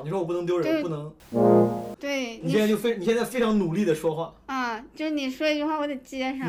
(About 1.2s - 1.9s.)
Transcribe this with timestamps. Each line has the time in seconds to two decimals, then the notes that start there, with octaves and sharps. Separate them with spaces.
1.33 A#2 F3 G#3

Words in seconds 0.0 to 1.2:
你说我不能丢人，对不能。